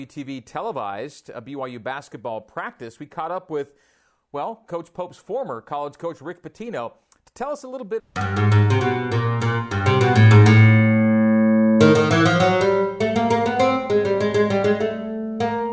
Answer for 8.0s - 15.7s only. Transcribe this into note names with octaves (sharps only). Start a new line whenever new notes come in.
F#2
G2
G#2
G#2
C3
B2
A#2
A#2
G2
C3
B2
A2
G#2
A2
D#3
D#3
E3
F3
F#3
G3
A3
A#3
A#3
B3
C4
G#3
G3
G#3
G#3
G3
G#3
A3
A#3